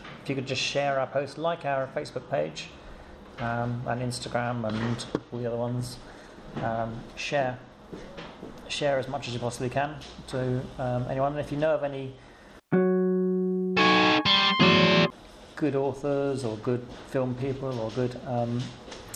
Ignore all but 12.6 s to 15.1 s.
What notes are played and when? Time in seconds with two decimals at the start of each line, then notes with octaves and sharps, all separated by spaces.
12.73 F#3
13.77 D#4 A4 G#5 C#6
14.26 G3 C6
14.60 E2 A2 F#3 G#4 D5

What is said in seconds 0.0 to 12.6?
if you could just share our post, like our Facebook page, um, and Instagram, and all the other ones. Um, share, share as much as you possibly can to um, anyone. And if you know of any